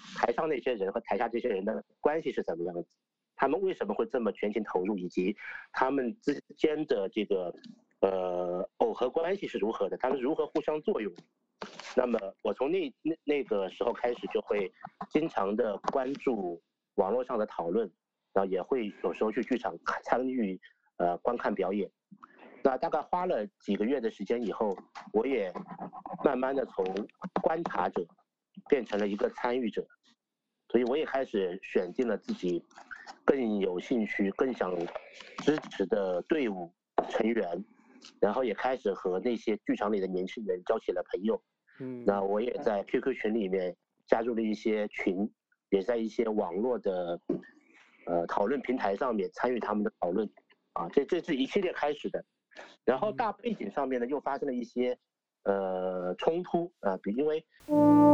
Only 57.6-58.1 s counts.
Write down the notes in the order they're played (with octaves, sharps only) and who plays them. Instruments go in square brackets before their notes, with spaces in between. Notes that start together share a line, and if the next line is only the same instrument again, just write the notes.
[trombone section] A2 E3 D4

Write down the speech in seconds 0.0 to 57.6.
台上那些人和台下这些人的关系是怎么样子？他们为什么会这么全情投入？以及他们之间的这个呃耦合关系是如何的？他们如何互相作用？那么我从那那那个时候开始，就会经常的关注网络上的讨论，然后也会有时候去剧场参与呃观看表演。那大概花了几个月的时间以后，我也慢慢的从观察者变成了一个参与者，所以我也开始选定了自己更有兴趣、更想支持的队伍成员，然后也开始和那些剧场里的年轻人交起了朋友。嗯，那我也在 QQ 群里面 加入了一些群，也在一些网络的呃讨论平台上面参与他们的讨论，啊，这这是一系列开始的。然后大背景上面呢，又发生了一些呃冲突啊，比因为